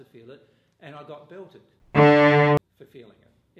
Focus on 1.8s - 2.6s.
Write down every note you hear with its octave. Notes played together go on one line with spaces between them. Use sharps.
D3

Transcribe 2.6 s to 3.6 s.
for feeling it.